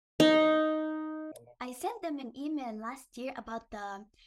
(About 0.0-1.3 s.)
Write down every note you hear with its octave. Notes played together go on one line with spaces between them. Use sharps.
D#4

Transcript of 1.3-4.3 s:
I sent them an email last year about the